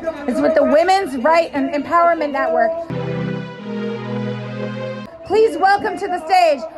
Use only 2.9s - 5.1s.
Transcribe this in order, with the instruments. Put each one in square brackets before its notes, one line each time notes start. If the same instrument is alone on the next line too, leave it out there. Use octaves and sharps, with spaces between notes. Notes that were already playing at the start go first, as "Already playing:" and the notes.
Already playing: [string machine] E2 C3 E3 G3 B4
B2 G#3 A#4
B4
C5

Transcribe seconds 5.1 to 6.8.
Please welcome to the stage